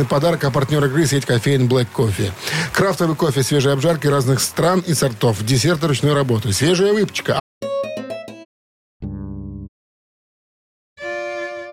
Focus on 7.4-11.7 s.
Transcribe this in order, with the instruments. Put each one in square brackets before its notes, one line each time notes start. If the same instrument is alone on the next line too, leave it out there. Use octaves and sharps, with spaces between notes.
[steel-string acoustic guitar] C#5
D#5
C4
E5
E4
[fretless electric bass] C#2 G2
[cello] F4 D5